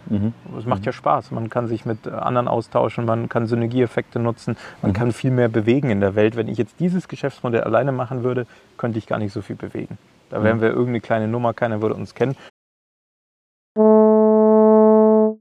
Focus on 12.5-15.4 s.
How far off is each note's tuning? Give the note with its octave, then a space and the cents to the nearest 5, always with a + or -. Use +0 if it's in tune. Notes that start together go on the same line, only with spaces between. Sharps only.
A3 -25